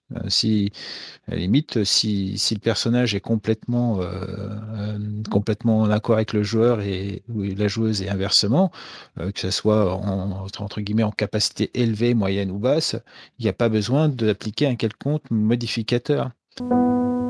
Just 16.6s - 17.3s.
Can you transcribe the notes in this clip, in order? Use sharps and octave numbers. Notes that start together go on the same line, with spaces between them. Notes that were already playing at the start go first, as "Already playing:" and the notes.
Already playing: B3
B3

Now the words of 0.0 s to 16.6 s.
Euh, si, à la limite, si, si le personnage est complètement, complètement en accord avec le joueur et la joueuse et inversement, que ce soit en, entre guillemets en capacité élevée, moyenne ou basse, il n'y a pas besoin d'appliquer un quelconque modificateur.